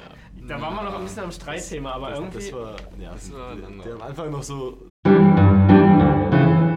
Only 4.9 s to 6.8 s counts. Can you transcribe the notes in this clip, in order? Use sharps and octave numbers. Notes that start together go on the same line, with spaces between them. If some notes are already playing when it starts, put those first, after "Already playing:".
E3 G3 D4
G2
E3 G3 D4
D2
C#3 E3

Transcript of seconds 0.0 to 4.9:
Ja. Da waren wir noch ein bisschen am Streitthema, aber Das, irgendwie. das war Nerven. Das war der, der am Anfang noch so